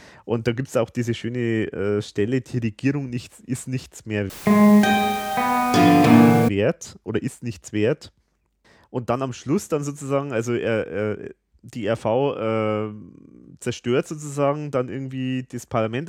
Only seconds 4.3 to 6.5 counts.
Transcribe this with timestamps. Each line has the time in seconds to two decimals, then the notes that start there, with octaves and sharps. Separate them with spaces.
4.47 G#3
4.83 D#5 G5
5.37 B3
5.74 D3 F3
6.04 A#2 D3 E3 A#3